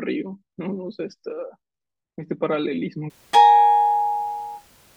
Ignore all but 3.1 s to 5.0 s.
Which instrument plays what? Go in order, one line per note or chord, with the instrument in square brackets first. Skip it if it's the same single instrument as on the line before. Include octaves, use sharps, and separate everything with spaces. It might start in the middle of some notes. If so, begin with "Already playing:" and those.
[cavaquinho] A#4 G#5 A#5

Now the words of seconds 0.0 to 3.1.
río, ¿no? O sea, esta, este paralelismo